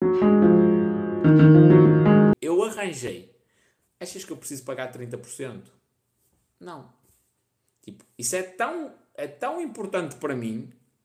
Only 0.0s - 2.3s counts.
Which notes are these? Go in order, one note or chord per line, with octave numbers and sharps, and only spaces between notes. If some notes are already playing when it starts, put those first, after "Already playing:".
F#3
G#3
F3
D#3
D#3
F3
F#3
F#3
G#3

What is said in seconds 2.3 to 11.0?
Eu arranjei. Achas que eu preciso pagar 30%? Não. Tipo, isso é tão, é tão importante para mim